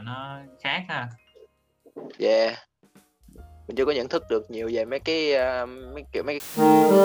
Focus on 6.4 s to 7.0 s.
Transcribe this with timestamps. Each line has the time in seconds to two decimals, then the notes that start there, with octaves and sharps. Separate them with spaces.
6.57 D#3 A3
6.88 G3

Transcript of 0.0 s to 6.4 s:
nó khác ha yeah mình chưa có nhận thức được nhiều về mấy cái uh, mấy kiểu mấy cái